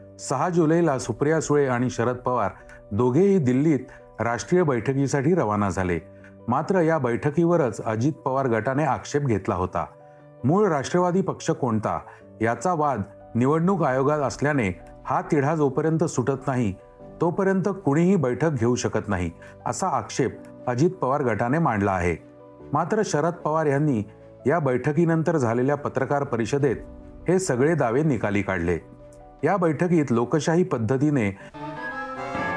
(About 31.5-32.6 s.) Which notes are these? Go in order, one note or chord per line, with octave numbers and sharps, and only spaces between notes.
D3 D#4 A4
B3 C4 G5 G#6
C4 G#5 E6
B2 C4 C#4 G4 C5 F5
F2 C#4 E4 A4 D5 D6 G#6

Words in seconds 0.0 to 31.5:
सहा जुलैला सुप्रिया सुळे आणि शरद पवार दोघेही दिल्लीत राष्ट्रीय बैठकीसाठी रवाना झाले. मात्र या बैठकीवरच अजित पवार गटाने आक्षेप घेतला होता. मूळ राष्ट्रवादी पक्ष कोणता? याचा वाद निवडणूक आयोगात असल्याने हा तिढा जोपर्यंत सुटत नाही तोपर्यंत कुणीही बैठक घेऊ शकत नाही असा आक्षेप अजित पवार गटाने मांडला आहे. मात्र शरद पवार यांनी या बैठकीनंतर झालेल्या पत्रकार परिषदेत हे सगळे दावे निकाली काढले. या बैठकीत लोकशाही पद्धतीने